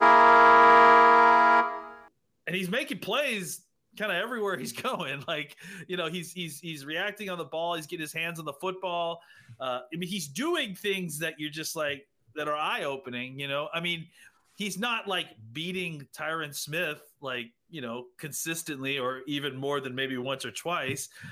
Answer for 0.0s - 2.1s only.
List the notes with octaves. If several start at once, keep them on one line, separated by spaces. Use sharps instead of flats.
A#3 E4 G#4 A#4